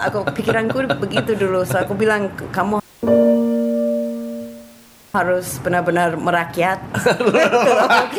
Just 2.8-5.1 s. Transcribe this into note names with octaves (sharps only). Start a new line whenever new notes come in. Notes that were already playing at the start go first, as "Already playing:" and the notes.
A#3 D5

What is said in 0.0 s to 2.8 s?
Aku pikiranku begitu dulu. So aku bilang kamu